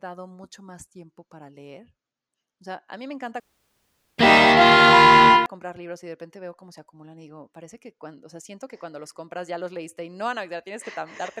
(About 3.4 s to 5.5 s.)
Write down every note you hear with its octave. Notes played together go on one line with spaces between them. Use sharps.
G3 A#3 D#4 G4 E5
F4 F5
B5